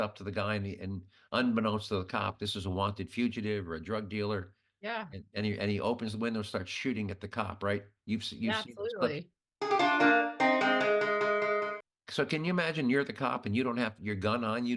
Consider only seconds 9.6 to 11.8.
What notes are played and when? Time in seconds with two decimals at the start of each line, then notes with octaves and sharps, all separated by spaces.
9.61 G#4
9.71 G4
9.79 D4 F4
10.00 A#3 D4
10.40 C4 D#4
10.61 G#3 C4
10.80 G#3
11.01 G#3
11.21 G#3
11.42 G#3
11.62 G#3